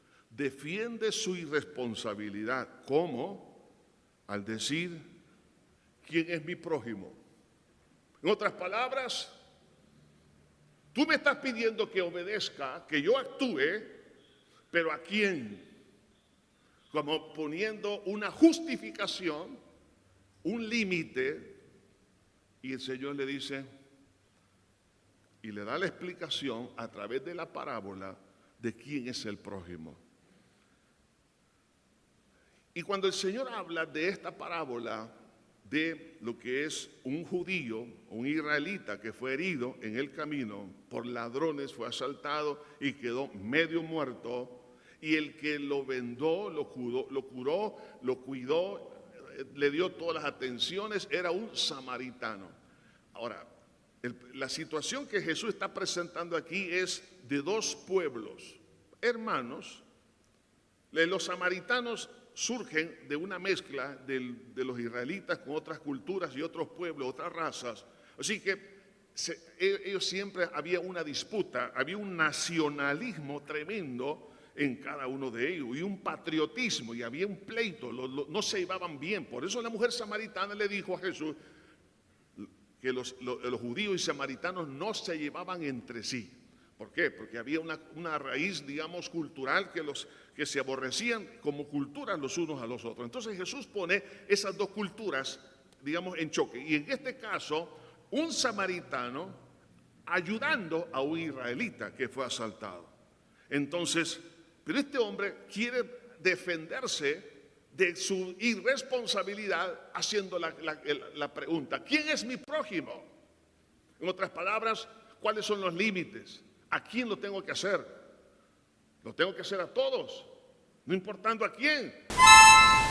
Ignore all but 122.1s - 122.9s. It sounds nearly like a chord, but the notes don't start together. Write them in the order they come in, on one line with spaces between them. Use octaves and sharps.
C6 A5 E6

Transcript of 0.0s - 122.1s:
defiende su irresponsabilidad. ¿Cómo? Al decir, ¿quién es mi prójimo? En otras palabras, tú me estás pidiendo que obedezca, que yo actúe, pero ¿a quién? Como poniendo una justificación, un límite y el Señor le dice, y le da la explicación a través de la parábola de quién es el prójimo. Y cuando el Señor habla de esta parábola de lo que es un judío, un israelita que fue herido en el camino por ladrones, fue asaltado y quedó medio muerto, y el que lo vendó, lo curó, lo, curó, lo cuidó, le dio todas las atenciones, era un samaritano. Ahora, la situación que Jesús está presentando aquí es de dos pueblos, hermanos. Los samaritanos surgen de una mezcla de los israelitas con otras culturas y otros pueblos, otras razas. Así que e, ellos siempre había una disputa, había un nacionalismo tremendo en cada uno de ellos y un patriotismo y había un pleito, no se llevaban bien. Por eso la mujer samaritana le dijo a Jesús que los, judíos y samaritanos no se llevaban entre sí. ¿Por qué? Porque había una, raíz, digamos, cultural que, los, que se aborrecían como culturas los unos a los otros. Entonces Jesús pone esas dos culturas, digamos, en choque. Y en este caso, un samaritano ayudando a un israelita que fue asaltado. Entonces, pero este hombre quiere defenderse de su irresponsabilidad haciendo la, pregunta, ¿quién es mi prójimo? En otras palabras, ¿cuáles son los límites? ¿A quién lo tengo que hacer? Lo tengo que hacer a todos, no importando a quién,